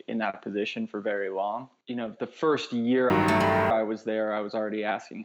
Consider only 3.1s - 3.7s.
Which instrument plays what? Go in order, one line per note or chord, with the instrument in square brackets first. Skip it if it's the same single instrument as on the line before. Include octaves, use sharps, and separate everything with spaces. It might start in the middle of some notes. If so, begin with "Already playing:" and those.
Already playing: [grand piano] A1 G2 D#3 F#3
[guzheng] A3
G3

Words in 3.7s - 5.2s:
I was there, I was already asking,